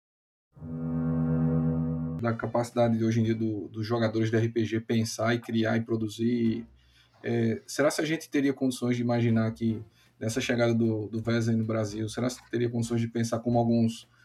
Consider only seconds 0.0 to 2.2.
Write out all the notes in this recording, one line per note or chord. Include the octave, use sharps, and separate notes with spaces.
E2 D#3